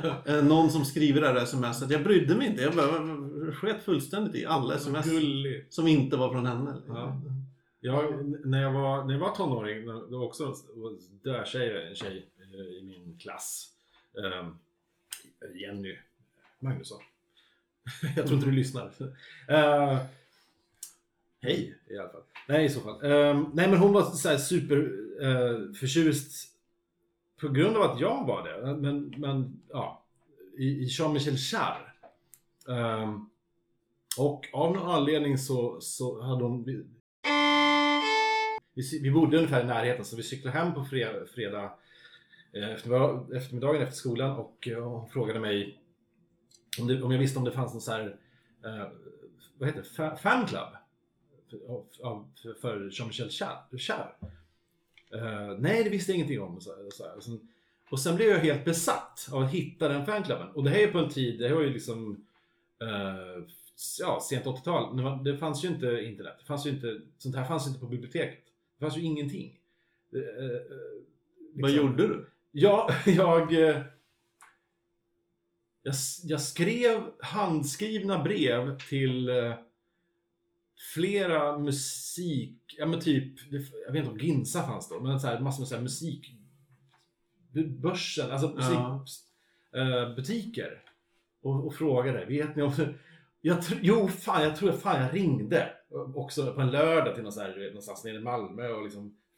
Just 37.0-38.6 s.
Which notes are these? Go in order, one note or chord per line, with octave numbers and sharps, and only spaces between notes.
D4 C6
A4